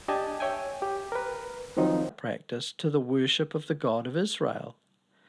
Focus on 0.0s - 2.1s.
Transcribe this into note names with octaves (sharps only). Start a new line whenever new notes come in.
D4 G4 D#5 G#5 A5
C#5 E5 G5 G#5
G4
A#4 B4
D#3 F3 F#3 C4 D#4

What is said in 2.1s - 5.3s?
practice to the worship of the God of Israel.